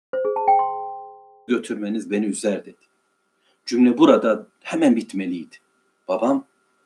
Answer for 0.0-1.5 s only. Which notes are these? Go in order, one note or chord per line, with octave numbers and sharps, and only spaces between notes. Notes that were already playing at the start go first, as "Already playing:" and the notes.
C5
G#4
A5
G5
C6